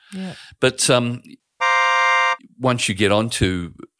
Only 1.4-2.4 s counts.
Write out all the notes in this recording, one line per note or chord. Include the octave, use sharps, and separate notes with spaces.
C5 F5 A#5 D6